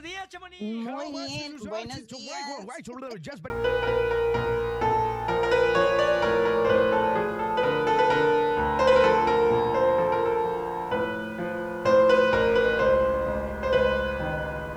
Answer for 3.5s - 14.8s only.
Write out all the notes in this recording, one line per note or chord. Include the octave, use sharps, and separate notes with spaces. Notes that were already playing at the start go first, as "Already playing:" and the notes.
Already playing: A#1 A#4
B4
A#4
A#1 B4
A#4
A#1 A#4
A#1 A4
F3 A#4
A#4
B4
F3 C#5
D5
A2 A#4
A#4
C5
A2 B4
A4
F3 G#4
A4
B4
D3 A#4
A4
B4
D3 A#4
D2
C5
B4
A#4
F3 A4
A4
A#4
A#2
C5
F3 A4
A#4
A4
F3
A2 B4
F3
A2 C5
B4
A1 A#4
B4
C#2 C5
C#2
C5
C#2 B4
D#3